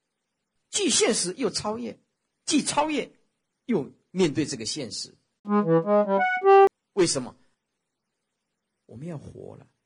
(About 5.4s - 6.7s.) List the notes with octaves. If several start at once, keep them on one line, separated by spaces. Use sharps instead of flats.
G#3
E3
G#3
G3
F#5
G4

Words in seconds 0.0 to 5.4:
既现实又超越，既超越又面对这个现实，